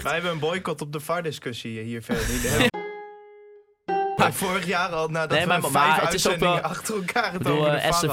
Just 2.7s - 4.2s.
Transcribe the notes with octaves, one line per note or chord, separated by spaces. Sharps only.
G#4
G4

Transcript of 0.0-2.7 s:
Wij hebben een boycott op de VAR-discussie hier verder.